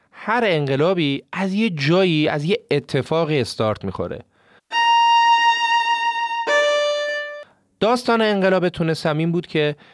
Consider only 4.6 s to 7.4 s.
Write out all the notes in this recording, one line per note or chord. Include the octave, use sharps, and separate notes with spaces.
A#5
D5